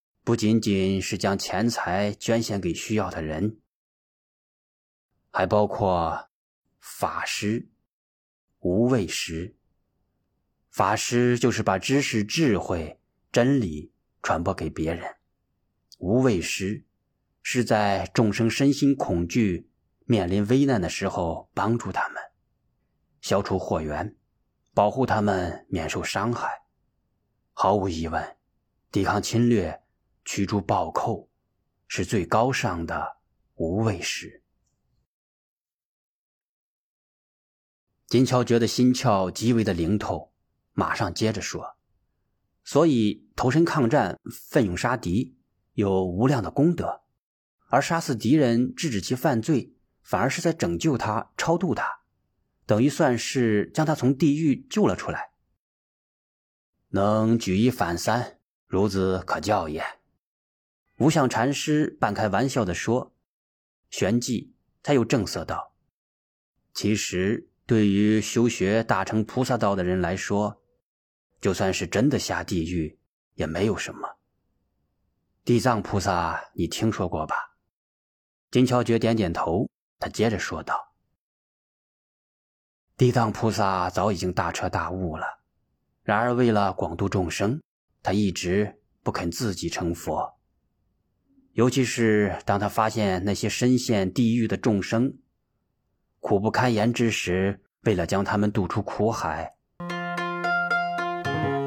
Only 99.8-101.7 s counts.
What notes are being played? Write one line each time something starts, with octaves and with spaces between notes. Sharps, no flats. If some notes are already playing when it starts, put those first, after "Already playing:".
Already playing: F3
F4
F4
F5
F5
F4
C#3 F4
D#3
C#3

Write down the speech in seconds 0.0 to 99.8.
不仅仅是将钱财捐献给需要的人，还包括法师、无畏师。法师就是把知识、智慧、真理传播给别人；无畏师是在众生身心恐惧。”面临危难的时候，帮助他们，消除祸源，保护他们免受伤害。毫无疑问，抵抗侵略、驱逐暴寇，是最高尚的无畏时。金乔觉得心窍极为的灵透，马上接着说：“所以投身抗战，奋勇杀敌，有无量的功德；而杀死敌人，制止其犯罪。”反而是在拯救他、超度他，等于算是将他从地狱救了出来。能举一反三，孺子可教也。无相禅师半开玩笑的说，旋即他又正色道：“其实，对于修学大乘菩萨道的人来说，就算是真的下地狱，也没有什么。地藏菩萨，你听说过吧？”金乔觉点点头。他接着说道：“地藏菩萨早已经大彻大悟了，然而为了广度众生，他一直不肯自己成佛。尤其是当他发现那些深陷地狱的众生苦不堪言之时，为了将他们渡出苦海，